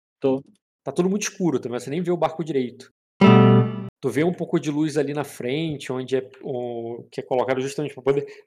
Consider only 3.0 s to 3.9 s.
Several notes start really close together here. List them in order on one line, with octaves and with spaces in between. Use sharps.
G3 A3 B2